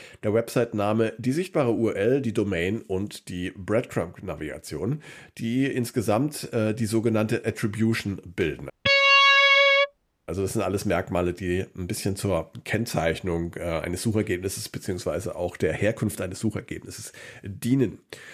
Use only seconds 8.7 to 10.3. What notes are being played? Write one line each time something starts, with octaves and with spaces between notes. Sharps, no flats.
C#5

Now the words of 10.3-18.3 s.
Also das sind alles Merkmale, die ein bisschen zur Kennzeichnung äh, eines Suchergebnisses beziehungsweise auch der Herkunft eines Suchergebnisses dienen.